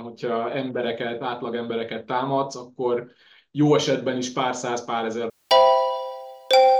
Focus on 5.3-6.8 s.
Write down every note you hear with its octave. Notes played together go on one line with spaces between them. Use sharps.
C5 E5 G5 B5
C5 G5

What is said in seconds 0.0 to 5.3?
hogyha embereket, átlagembereket támadsz, akkor jó esetben is pár száz, pár ezer